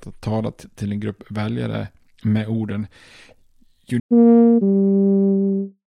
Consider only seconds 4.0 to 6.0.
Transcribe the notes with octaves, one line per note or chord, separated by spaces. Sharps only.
A#3
G3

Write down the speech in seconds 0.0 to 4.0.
ha talat till en grupp väljare med orden You